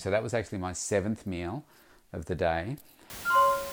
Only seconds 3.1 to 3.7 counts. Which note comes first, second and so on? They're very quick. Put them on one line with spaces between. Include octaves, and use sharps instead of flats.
F6 C6 C#5